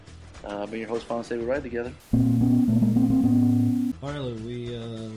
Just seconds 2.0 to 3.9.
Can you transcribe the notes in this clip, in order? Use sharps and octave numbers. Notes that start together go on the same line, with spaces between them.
A#2 A#3 C4
B3 C#4
A#2 A3 B3
G#3 A#3
A#3 C4
A#3 C4
A2 B3 C#4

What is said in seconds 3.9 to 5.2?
Harlan, we uh,